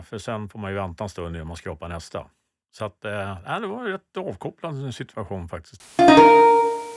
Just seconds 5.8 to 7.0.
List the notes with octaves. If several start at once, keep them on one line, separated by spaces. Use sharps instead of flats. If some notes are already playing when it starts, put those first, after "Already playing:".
F4
D#4
A#4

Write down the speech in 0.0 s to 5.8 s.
För sen får man ju vänta en stund innan man skrapar nästa. Så att, eh, det var en rätt avkopplande situation faktiskt.